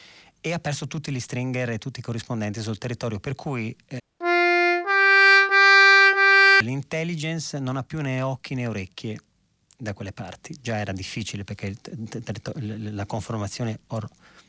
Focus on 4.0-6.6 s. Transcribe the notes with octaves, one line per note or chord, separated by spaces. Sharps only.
F4
G4
G4
G4